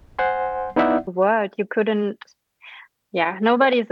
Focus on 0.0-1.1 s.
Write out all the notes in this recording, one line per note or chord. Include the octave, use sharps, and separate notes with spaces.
C5 F#5 G#5 C6
B3 D#4 E4 D5 E5 F#5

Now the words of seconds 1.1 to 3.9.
world. You couldn't yeah nobody's